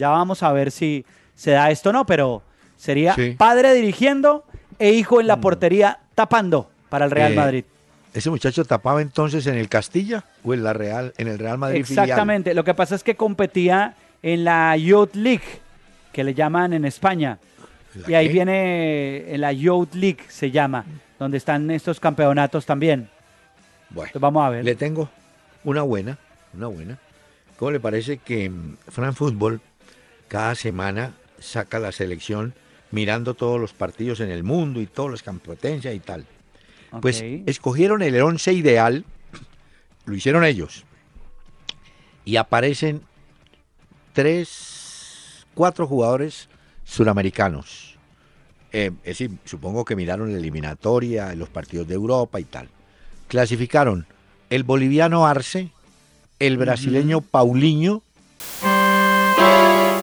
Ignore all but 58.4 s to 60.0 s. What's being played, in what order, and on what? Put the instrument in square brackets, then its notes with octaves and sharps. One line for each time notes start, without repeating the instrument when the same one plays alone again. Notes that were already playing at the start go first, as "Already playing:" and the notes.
[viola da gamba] G3 [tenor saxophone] C5
[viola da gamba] G3 G4 G#4 [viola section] E4 F4 C#5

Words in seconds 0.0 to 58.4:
Ya vamos a ver si se da esto o no, pero sería Sí. padre dirigiendo e hijo en la portería tapando para el Real Eh, Madrid. ¿Ese muchacho tapaba entonces en el Castilla o en la Real, en el Real Madrid filial? Exactamente, lo que pasa es que competía en la Youth League, que le llaman en España. ¿La Y ahí qué? viene en la Youth League, se llama, donde están estos campeonatos también. Bueno, Entonces vamos a ver. le tengo una buena, una buena. ¿Cómo le parece que mm, Fran Fútbol cada semana saca la selección mirando todos los partidos en el mundo y todas las competencias y tal? Pues escogieron el 11 ideal, lo hicieron ellos, y aparecen tres, cuatro jugadores suramericanos. Eh, es decir, supongo que miraron la eliminatoria, los partidos de Europa y tal. Clasificaron el boliviano Arce, el brasileño Paulinho,